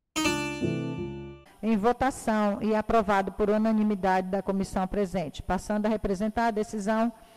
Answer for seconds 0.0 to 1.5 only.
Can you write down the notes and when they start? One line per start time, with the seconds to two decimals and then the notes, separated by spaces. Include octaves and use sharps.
0.16 D#4
0.24 C#2 D4
0.61 C3 E3 A3 C4
0.97 C#2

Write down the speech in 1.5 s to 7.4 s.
em votação e aprovado por unanimidade da comissão presente, passando a representar a decisão